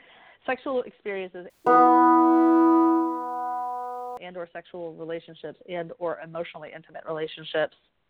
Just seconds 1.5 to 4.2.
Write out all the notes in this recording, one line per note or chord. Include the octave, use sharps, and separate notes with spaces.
B3 E4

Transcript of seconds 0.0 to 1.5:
sexual experiences